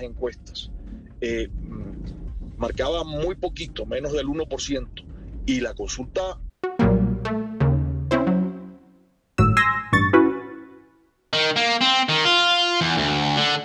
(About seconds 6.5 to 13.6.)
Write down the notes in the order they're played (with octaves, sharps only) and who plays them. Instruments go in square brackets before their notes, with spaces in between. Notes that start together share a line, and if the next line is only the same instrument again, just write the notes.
[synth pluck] F#4
B1 A#2 F#3 G3 A#3
A3
D#2 C#3
C4 C#4 E4 C5
F#3
[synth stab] G#1 A2 F#3 E6
G#5 C6 E6 A#6
A1 G2 C#6 A6
C#4 E4 F#4 B4
[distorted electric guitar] D#3
A#3
C4
D#3
F4
E2
D2
D3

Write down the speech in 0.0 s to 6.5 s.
encuestas. Eh, mm, marcaba muy poquito, menos del 1%. Y la consulta,